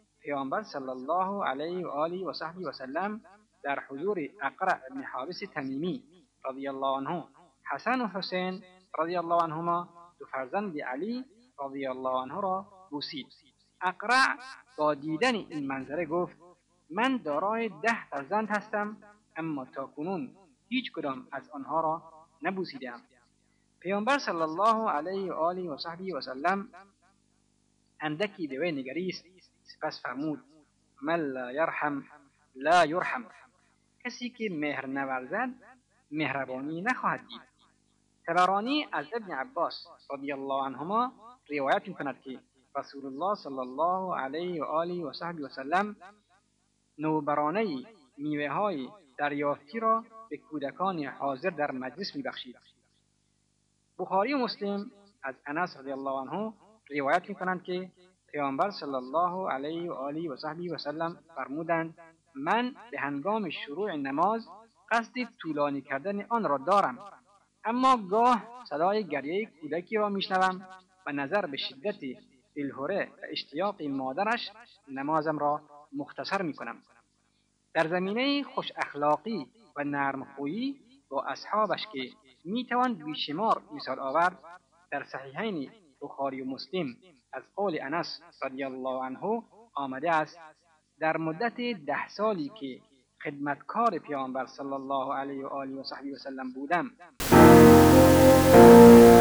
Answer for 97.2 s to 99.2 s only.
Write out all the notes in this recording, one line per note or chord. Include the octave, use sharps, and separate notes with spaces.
F2 C3 F3 A#3 D#4
C4
C4
A#1 A#2 F3 A#3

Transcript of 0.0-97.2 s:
پیامبر صلی الله علیه و آله و صحبه وسلم در حضور اقرع بن حابس تمیمی رضی الله عنه حسن و حسین رضی الله عنهما دو فرزند علی رضی الله عنه را بوسید. اقرع با دیدن این منظره گفت من دارای ده فرزند هستم اما تا کنون هیچ کدام از آنها را نبوسیدم پیامبر صلی الله علیه و آله و صحبه و سلم اندکی به وی نگریست سپس فرمود من لا یرحم لا یرحم. کسی که مهر نورزد مهربانی نخواهد دید. تبرانی از ابن عباس رضی الله عنهما روایت می‌کند که رسول الله صلی الله علیه و آله و صحبه و سلم نوبرانه میوه های دریافتی را به کودکان حاضر در مجلس میبخشید. بخاری و مسلم از انس رضی الله عنه روایت می‌کنند که پیامبر صلی الله علیه و آله و صحبه و سلم فرمودند من به هنگام شروع نماز قصد طولانی کردن آن را دارم اما گاه صدای گریه کودکی را میشنوم و نظر به شدت دلهوره و اشتیاق مادرش نمازم را مختصر می‌کنم. در زمینه خوش اخلاقی و نرمخویی با اصحابش که می‌توان بیشمار مثال آورد در صحیحین بخاری و مسلم از قول انس رضی الله عنه آمده است در مدت ده سالی که خدمتکار پیامبر صلی الله علیه و آله و صحبه وسلم بودم